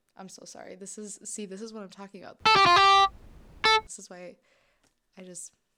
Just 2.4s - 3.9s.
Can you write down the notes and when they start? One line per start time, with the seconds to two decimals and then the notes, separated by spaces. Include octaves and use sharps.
2.46 A4
2.56 G4
2.66 F4
2.76 G4
3.65 A4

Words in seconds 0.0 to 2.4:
I'm so sorry. This is see, this is what I'm talking about.